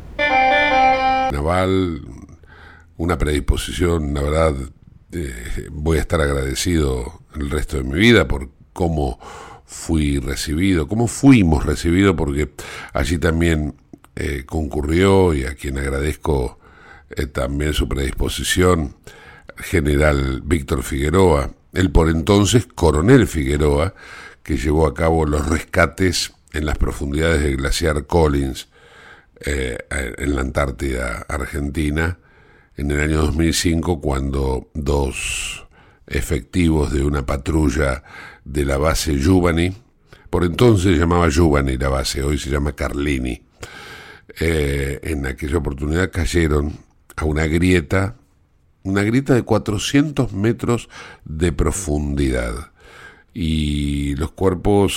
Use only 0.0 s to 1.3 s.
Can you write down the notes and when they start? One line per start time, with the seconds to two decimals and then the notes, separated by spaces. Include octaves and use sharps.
0.19 D4
0.30 C4
0.51 D4
0.71 C4
0.93 C4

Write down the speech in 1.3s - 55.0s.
naval, una predisposición, la verdad, voy a estar agradecido el resto de mi vida por cómo fui recibido, cómo fuimos recibidos, porque allí también eh, concurrió y a quien agradezco eh, también su predisposición, general Víctor Figueroa, el por entonces coronel Figueroa, que llevó a cabo los rescates en las profundidades del glaciar Collins, eh, en la Antártida Argentina, en el año 2005, cuando dos efectivos de una patrulla de la base Giovanni, por entonces se llamaba Giovanni la base, hoy se llama Carlini. Eh, en aquella oportunidad cayeron a una grieta, una grieta de 400 metros de profundidad. Y los cuerpos